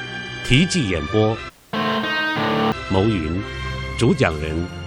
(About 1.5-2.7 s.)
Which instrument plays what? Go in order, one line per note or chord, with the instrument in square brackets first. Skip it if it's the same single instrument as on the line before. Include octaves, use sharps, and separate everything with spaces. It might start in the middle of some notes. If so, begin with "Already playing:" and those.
[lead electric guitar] A3 C5
D#4
A2 D3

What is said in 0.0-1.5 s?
题记演播：